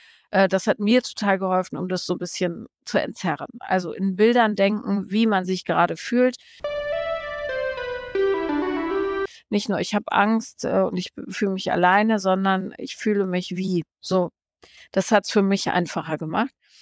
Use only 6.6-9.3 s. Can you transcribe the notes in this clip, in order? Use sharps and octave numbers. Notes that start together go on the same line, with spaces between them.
D5
E5
D5
C5
B4
G4
E4
D4
F#4
E4
G4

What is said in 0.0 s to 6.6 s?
Äh, das hat mir total geholfen, um das so ein bisschen zu entzerren. Also in Bildern denken, wie man sich gerade fühlt.